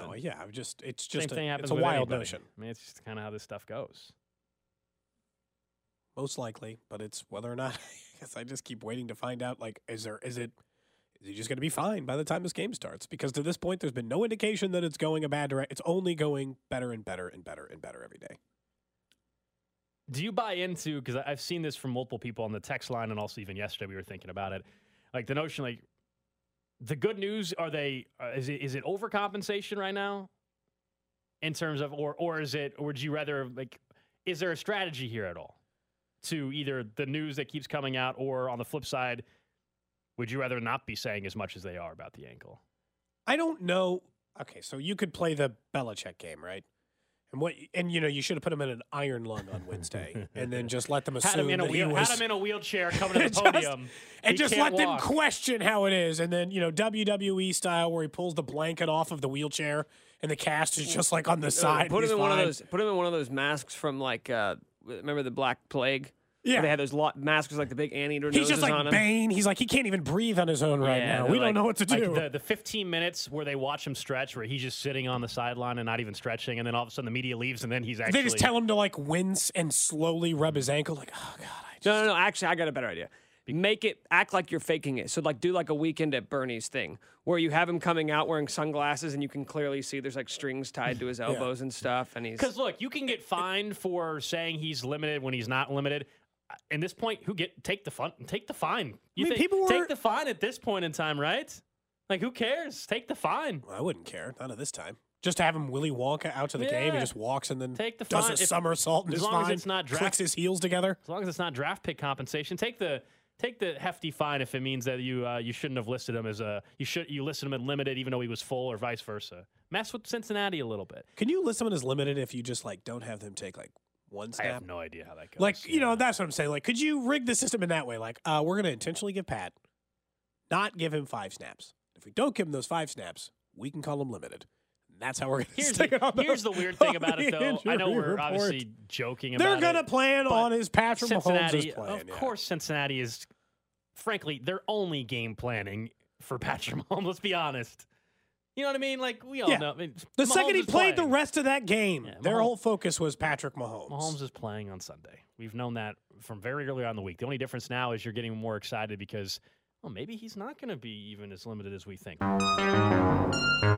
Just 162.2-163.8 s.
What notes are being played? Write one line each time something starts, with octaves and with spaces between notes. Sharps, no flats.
G2
D#6
G3
G#2
F#2
G1
F6
G#2